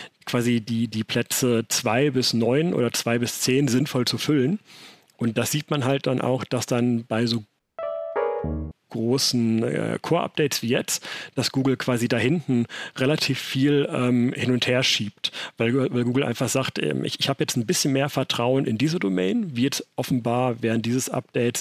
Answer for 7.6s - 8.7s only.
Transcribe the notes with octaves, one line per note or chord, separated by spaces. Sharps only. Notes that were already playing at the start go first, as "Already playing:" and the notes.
D5 E5
G#4 A#4 B4 C#5 D5
D#2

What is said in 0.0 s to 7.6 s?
quasi die, die Plätze zwei bis neun oder zwei bis zehn sinnvoll zu füllen. Und das sieht man halt dann auch, dass dann bei so